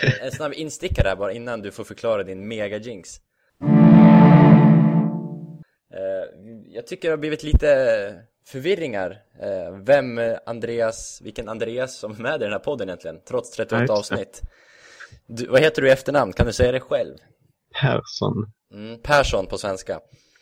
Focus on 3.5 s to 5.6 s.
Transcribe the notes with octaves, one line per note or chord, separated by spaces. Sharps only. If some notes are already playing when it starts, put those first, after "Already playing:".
D3 E3 F3 A3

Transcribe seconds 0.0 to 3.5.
en snabb instickare här bara innan du får förklara din mega-jinx?